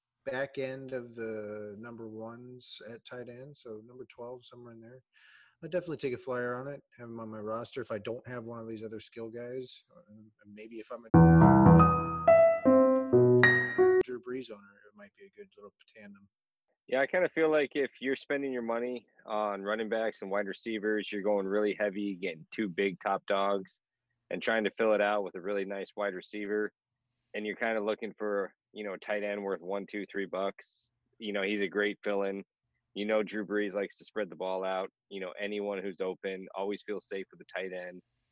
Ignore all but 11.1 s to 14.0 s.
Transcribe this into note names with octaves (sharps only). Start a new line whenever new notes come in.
E2
C2
E2
D#6
E5
C4
B2
A#6
F#4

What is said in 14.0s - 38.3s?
Drew Brees owner, it might be a good little tandem. Yeah, I kind of feel like if you're spending your money on running backs and wide receivers, you're going really heavy, getting two big top dogs, and trying to fill it out with a really nice wide receiver, and you're kind of looking for you know a tight end worth one, two, three bucks. You know he's a great fill-in. You know Drew Brees likes to spread the ball out. You know anyone who's open always feels safe with the tight end,